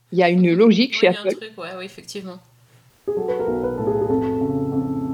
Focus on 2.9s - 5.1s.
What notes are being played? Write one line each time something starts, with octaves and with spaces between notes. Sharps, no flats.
G#4
F#3 A4
B4
A#4
B1
B4
A2 A4
G#4
G#4
F2 A4
C#3
F2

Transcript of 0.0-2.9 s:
Il y a une logique oui, chez Apple. truc, ouais, oui, effectivement.